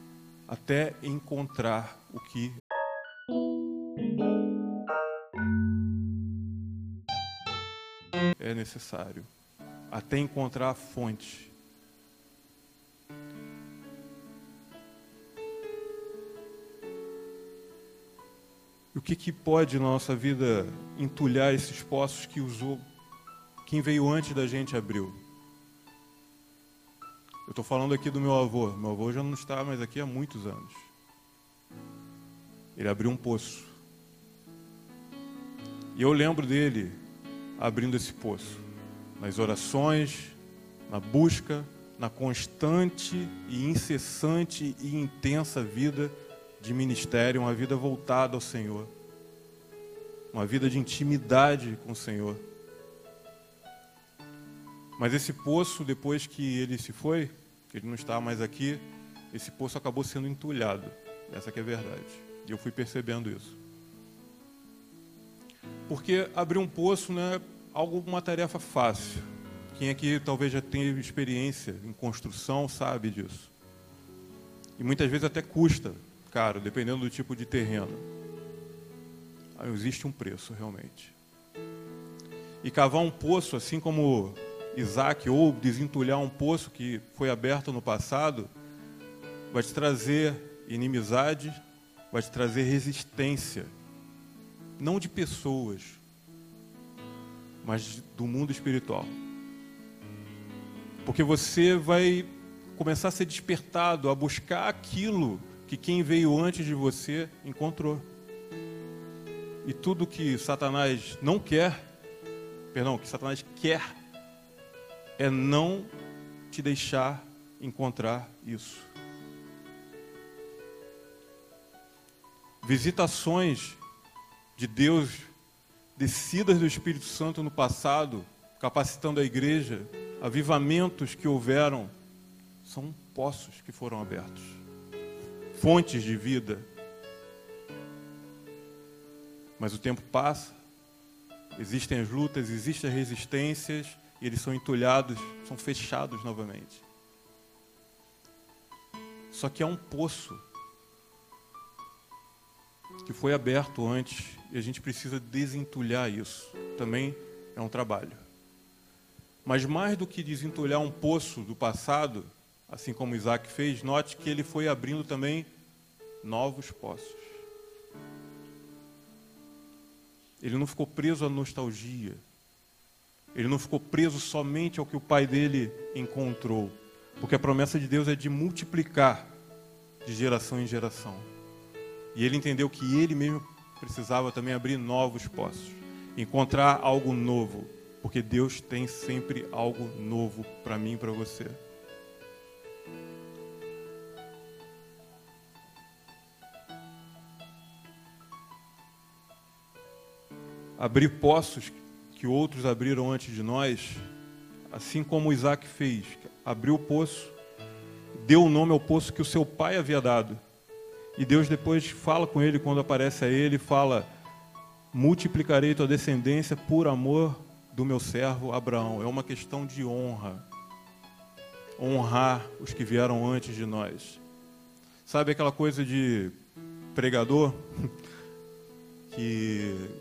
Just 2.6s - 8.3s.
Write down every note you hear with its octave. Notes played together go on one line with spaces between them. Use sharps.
C#5 D#5 A5 A#5 G#6
F#6
B3 E4
D3 G#3 A#3
G#3 B3 D4 A4 D#5 F#5
A#4 D#5 G5 C#6 E6 F6
F#2 A3 F#6
G5
A4
F3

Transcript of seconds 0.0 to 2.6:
até encontrar o que